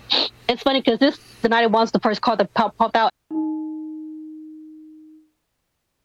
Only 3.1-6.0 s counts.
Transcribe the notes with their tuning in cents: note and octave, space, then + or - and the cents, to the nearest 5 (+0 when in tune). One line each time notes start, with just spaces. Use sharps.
D#4 +0